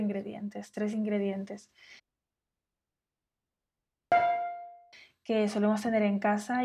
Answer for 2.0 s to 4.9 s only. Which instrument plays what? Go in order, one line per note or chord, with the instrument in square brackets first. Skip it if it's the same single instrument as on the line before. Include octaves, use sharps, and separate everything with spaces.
[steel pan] F5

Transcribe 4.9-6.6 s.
que solemos tener en casa